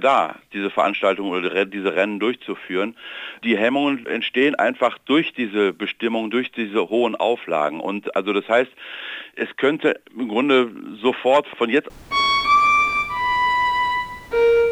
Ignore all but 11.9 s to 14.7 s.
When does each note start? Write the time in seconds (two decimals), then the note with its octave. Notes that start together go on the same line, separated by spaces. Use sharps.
12.13 C#6
12.48 D6
13.14 B5
14.33 A#4